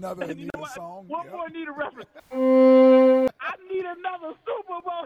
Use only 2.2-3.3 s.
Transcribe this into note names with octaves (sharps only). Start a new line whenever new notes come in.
C4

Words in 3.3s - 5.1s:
I need another Super Bowl.